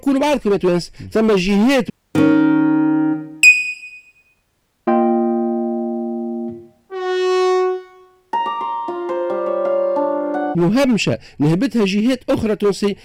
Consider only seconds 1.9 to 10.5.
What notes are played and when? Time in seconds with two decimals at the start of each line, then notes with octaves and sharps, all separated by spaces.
2.15 D#3 C#4
3.43 D#7
4.87 A#3 F4 D#5 G5
6.92 F#4
8.33 A#5
8.46 D6
8.61 C6
8.88 F4
9.09 C5
9.30 G3
9.46 C#5
9.65 F5
9.96 D4
10.34 F#5